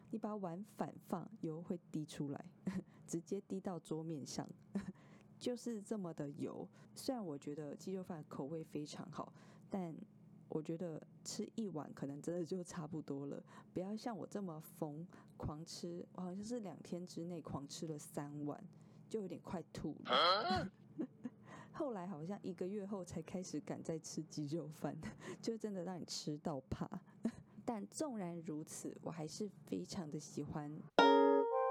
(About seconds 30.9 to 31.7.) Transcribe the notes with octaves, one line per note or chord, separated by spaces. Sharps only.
C#4 G#4 A#4 C#5
C5 G5 C6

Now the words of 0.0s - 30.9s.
你把碗反放，油会滴出来，直接滴到桌面上，就是这么的油。虽然我觉得鸡肉饭口味非常好，但我觉得吃一碗可能真的就差不多了。不要像我这么疯狂吃，我好像是两天之内狂吃了三碗。就有点快吐了。后来好像一个月后才开始敢再吃鸡肉饭，就真的让你吃到怕。但纵然如此，我还是非常的喜欢